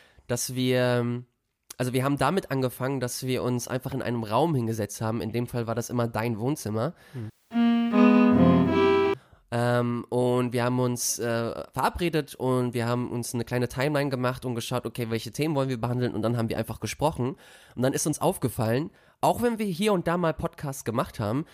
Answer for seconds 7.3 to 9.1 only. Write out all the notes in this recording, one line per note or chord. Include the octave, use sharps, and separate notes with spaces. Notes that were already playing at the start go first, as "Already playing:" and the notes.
A#3
G#3 B3
F#2 C3 F3
E4 G4